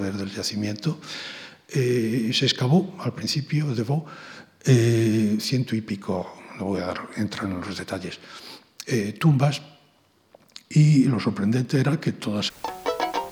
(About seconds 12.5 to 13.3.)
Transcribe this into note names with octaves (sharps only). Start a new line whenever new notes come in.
F#3 A5
A4 B4 E5
F#3 E4 F#5
F3 G3 A#5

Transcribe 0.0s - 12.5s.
ver del yacimiento. Eh, se excavó al principio de Vaux eh, ciento y pico, no voy a entrar en los detalles, eh, tumbas, y lo sorprendente era que todas